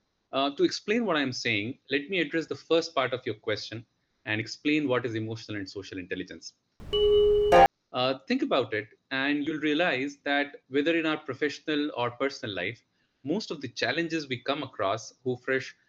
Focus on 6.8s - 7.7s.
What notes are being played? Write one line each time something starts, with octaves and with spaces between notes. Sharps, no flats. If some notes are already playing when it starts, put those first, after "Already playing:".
G#4 F#7
F3 A#4 C#5 F5 G5 A#5